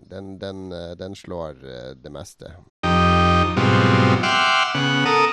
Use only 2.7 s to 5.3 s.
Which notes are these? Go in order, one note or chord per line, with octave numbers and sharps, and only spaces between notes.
F2 D#4 G4
G#2 B2 F#3 G3 C4 F4
E5 F#5 G5 C6 D6 F6
C#3 B3 F#5
A4 A#4 D#6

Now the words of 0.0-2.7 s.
Den, den, uh, den slår eh, det meste.